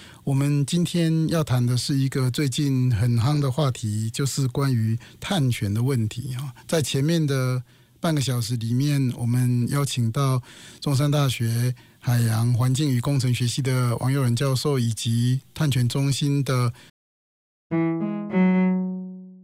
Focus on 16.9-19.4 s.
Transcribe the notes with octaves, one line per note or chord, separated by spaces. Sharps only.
E3
G#3
F#3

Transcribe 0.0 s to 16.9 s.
我们今天要谈的是一个最近很夯的话题，就是关于碳权的问题啊。在前面的半个小时里面，我们邀请到中山大学海洋环境与工程学系的王佑仁教授，以及碳权中心的